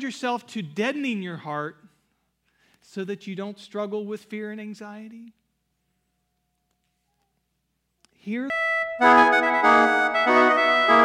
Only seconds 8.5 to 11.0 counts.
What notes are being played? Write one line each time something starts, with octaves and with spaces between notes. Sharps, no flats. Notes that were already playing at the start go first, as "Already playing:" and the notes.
Already playing: E5
B3 E4 G#4 F#5
G#5
F#5
E5
E5
A#3 D#4 G#4 F#5
E5
B3 D#4 F#4 F#5
E5
F#5
D#5
E5
A#3 E4 G#4